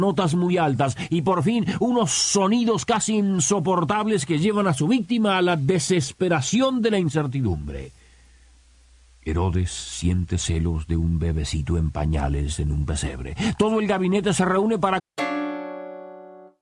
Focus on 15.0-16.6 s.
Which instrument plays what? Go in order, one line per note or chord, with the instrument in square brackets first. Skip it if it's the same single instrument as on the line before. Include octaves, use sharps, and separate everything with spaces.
[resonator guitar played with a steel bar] F#3 C#4 D4 C#5 F5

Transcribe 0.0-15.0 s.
notas muy altas y por fin unos sonidos casi insoportables que llevan a su víctima a la desesperación de la incertidumbre. Herodes siente celos de un bebecito en pañales en un pesebre. Todo el gabinete se reúne para